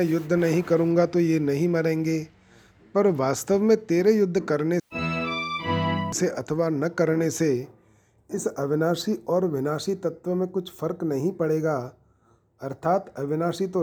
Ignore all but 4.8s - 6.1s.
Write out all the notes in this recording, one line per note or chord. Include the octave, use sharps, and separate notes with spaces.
E2 E3 B3 E4 E6
D6
G2 E3 B3 E4 B5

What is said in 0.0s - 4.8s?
युद्ध नहीं करूँगा तो ये नहीं मरेंगे, पर वास्तव में तेरे युद्ध करने